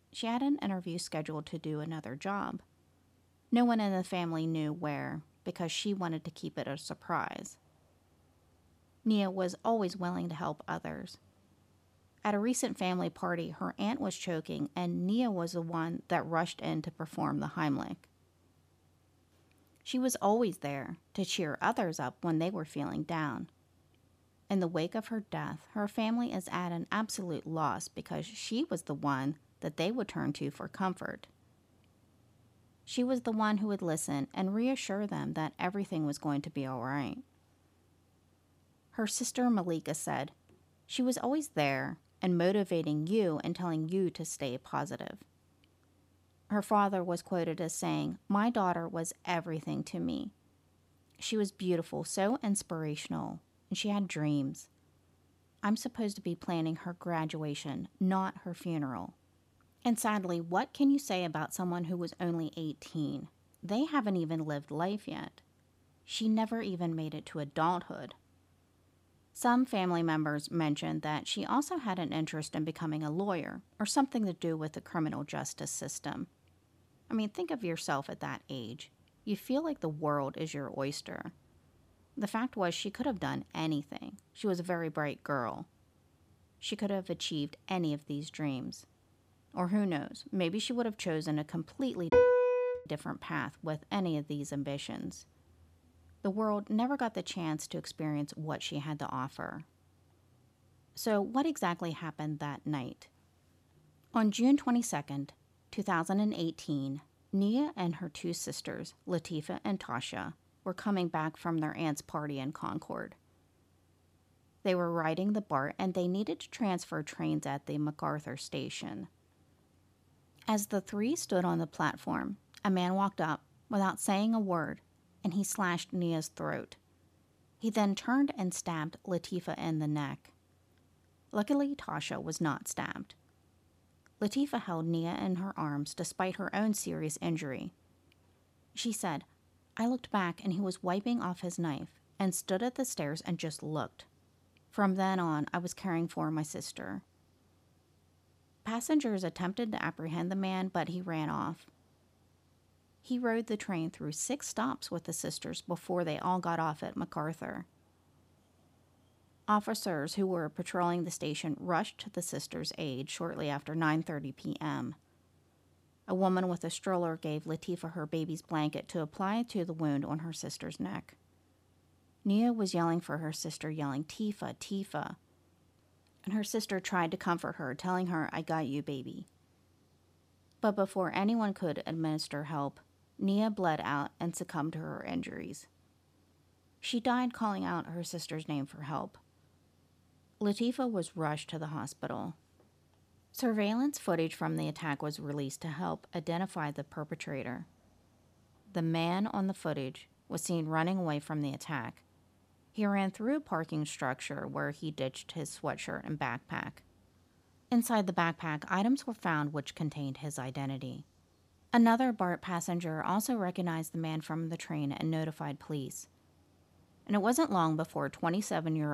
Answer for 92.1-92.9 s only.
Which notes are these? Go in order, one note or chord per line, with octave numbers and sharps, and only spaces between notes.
B4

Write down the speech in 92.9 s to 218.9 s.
different path with any of these ambitions. The world never got the chance to experience what she had to offer. So, what exactly happened that night? On June 22nd, 2018, Nia and her two sisters, Latifa and Tasha, were coming back from their aunt's party in Concord. They were riding the BART and they needed to transfer trains at the MacArthur station. As the three stood on the platform, a man walked up without saying a word and he slashed Nia's throat. He then turned and stabbed Latifa in the neck. Luckily, Tasha was not stabbed. Latifa held Nia in her arms despite her own serious injury. She said, I looked back and he was wiping off his knife and stood at the stairs and just looked. From then on, I was caring for my sister. Passengers attempted to apprehend the man, but he ran off. He rode the train through six stops with the sisters before they all got off at MacArthur. Officers who were patrolling the station rushed to the sisters' aid shortly after 9:30 p.m. A woman with a stroller gave Latifa her baby's blanket to apply to the wound on her sister's neck. Nia was yelling for her sister, yelling, Tifa, Tifa. And her sister tried to comfort her, telling her, I got you, baby. But before anyone could administer help, Nia bled out and succumbed to her injuries. She died calling out her sister's name for help. Latifa was rushed to the hospital. Surveillance footage from the attack was released to help identify the perpetrator. The man on the footage was seen running away from the attack. He ran through a parking structure where he ditched his sweatshirt and backpack. Inside the backpack, items were found which contained his identity. Another BART passenger also recognized the man from the train and notified police and it wasn't long before 27 year